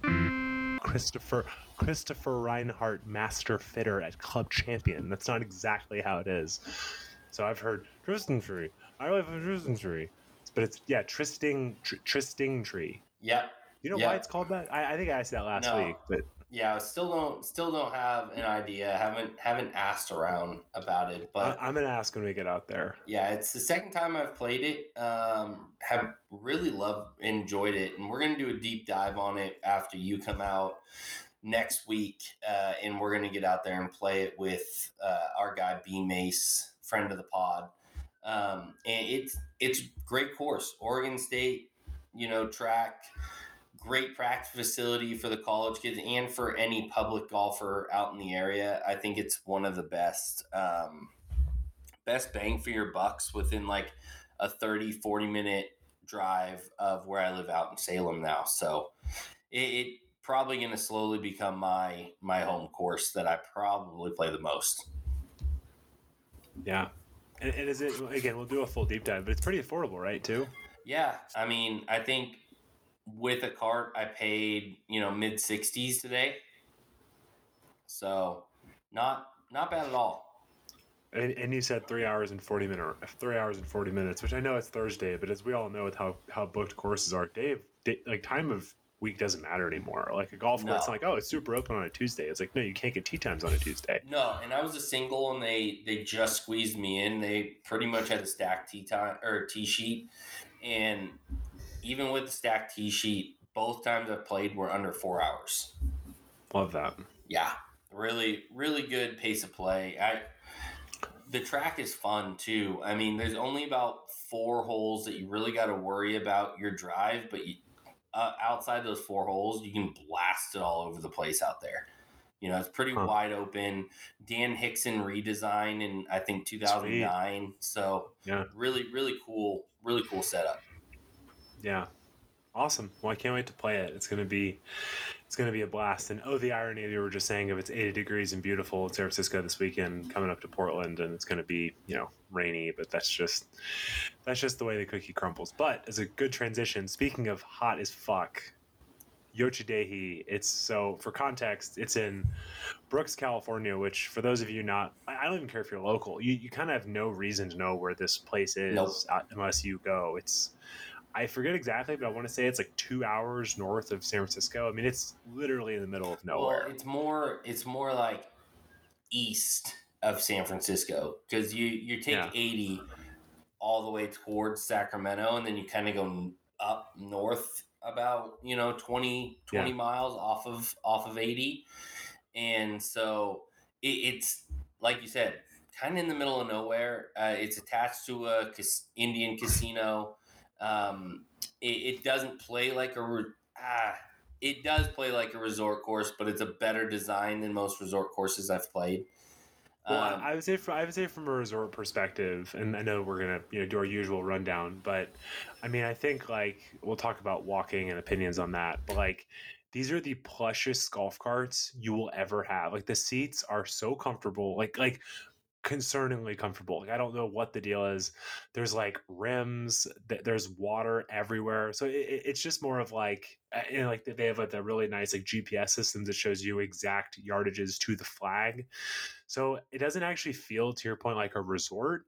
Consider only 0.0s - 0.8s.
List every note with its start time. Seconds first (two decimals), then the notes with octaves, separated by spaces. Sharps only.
0.04 D4
0.07 F2 E3 C4